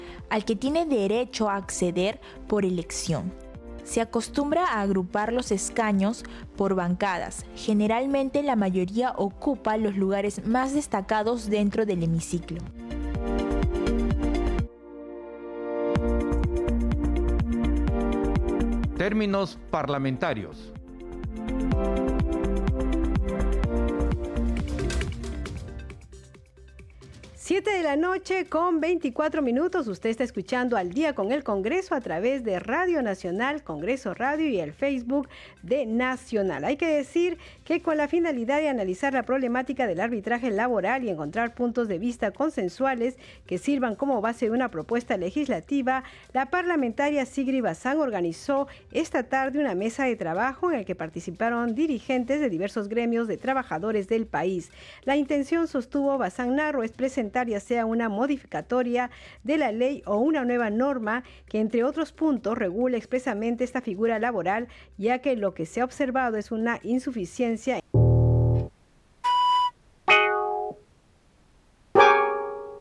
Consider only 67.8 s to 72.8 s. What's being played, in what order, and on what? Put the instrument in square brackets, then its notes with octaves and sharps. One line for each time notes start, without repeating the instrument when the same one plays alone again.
[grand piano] D#1
[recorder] B5
[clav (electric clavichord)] F#4 G#4 D#5 F#5
[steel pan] G4 G#4 A#4 C#5 G#5 D6